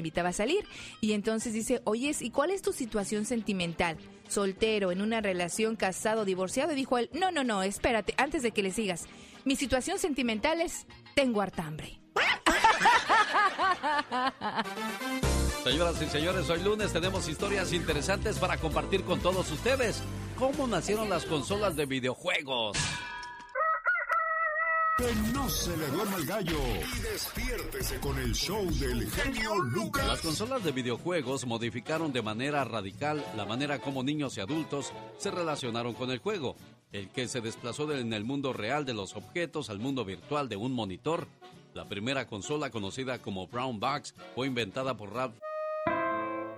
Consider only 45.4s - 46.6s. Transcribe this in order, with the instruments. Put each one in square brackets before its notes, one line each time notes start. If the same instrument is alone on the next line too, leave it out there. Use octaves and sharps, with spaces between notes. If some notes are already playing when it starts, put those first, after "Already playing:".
[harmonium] D#5
[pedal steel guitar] E4 C5
[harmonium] A2 A3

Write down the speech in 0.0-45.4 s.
invitaba a salir. Y entonces dice, oye, ¿y cuál es tu situación sentimental? Soltero, en una relación, casado, divorciado. Y dijo él, no, no, no, espérate, antes de que le sigas. Mi situación sentimental es, tengo hartambre. Señoras y señores, hoy lunes tenemos historias interesantes para compartir con todos ustedes. ¿Cómo nacieron las consolas de videojuegos? Que no se le duerma el gallo. Y despiértese con el show del genio Lucas. Las consolas de videojuegos modificaron de manera radical la manera como niños y adultos se relacionaron con el juego, el que se desplazó de- en el mundo real de los objetos al mundo virtual de un monitor. La primera consola conocida como Brown Box fue inventada por Ralph